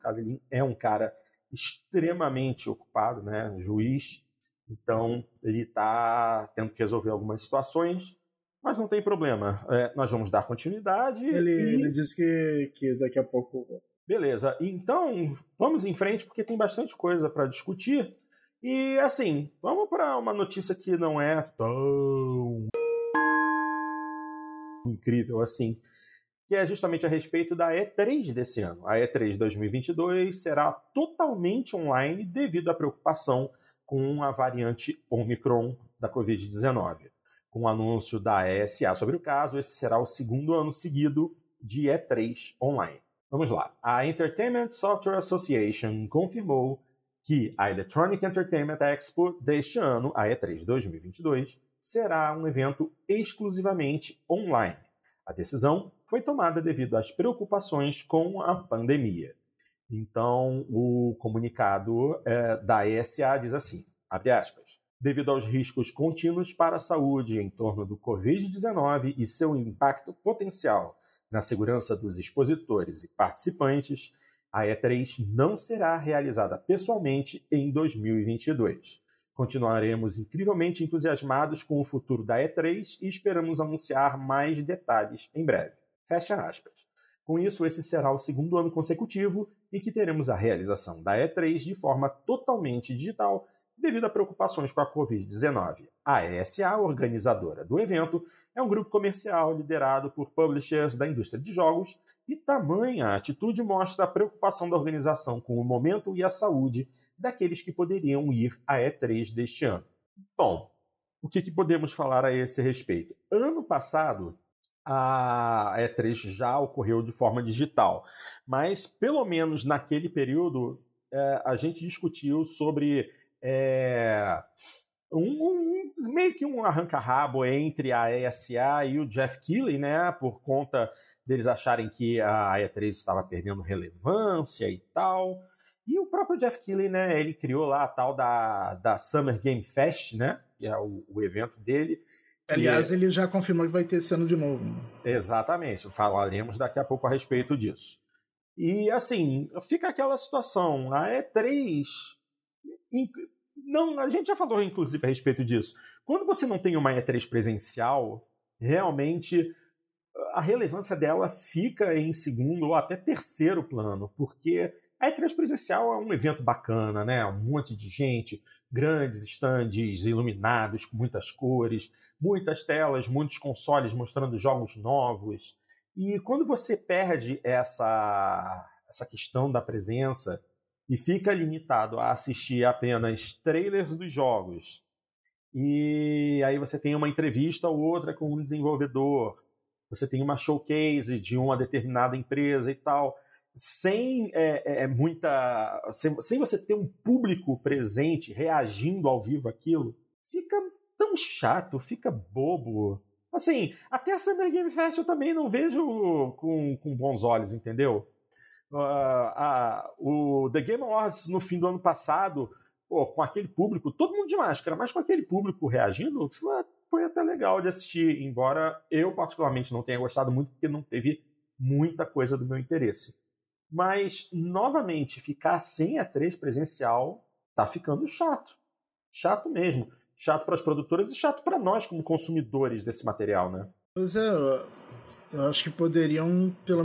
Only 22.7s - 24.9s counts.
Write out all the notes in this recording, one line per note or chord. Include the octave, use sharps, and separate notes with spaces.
A#4
D#4 A5 C6 G#6